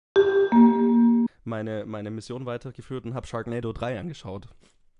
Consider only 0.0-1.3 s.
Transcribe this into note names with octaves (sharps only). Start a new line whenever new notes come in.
G4
A#3